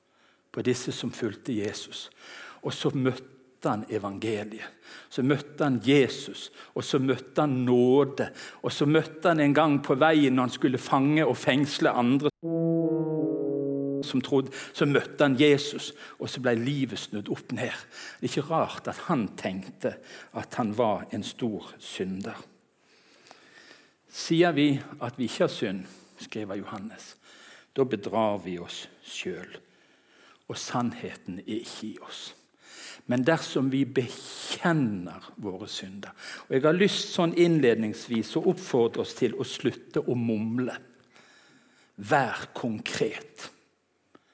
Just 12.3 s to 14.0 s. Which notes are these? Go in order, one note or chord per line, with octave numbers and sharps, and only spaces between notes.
E3
D#3
C#3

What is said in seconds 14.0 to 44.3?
som trodde, så møtte han Jesus, og så ble livet snudd opp ned. Det er ikke rart at han tenkte at han var en stor synder. Sier vi at vi ikke har synd, skriver Johannes, da bedrar vi oss sjøl. Og sannheten er ikke i oss. Men dersom vi bekjenner våre synder Og Jeg har lyst sånn innledningsvis å oppfordre oss til å slutte å mumle. Vær konkret.